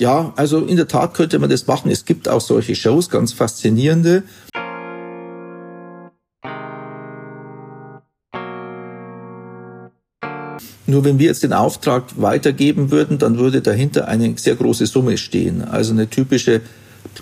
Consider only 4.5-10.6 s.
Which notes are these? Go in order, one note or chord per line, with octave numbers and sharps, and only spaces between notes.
F3 A#3 C#4 F4 A#4
C3 D#3 G#3
B2 F#3 A#3
D3 F#3 A#3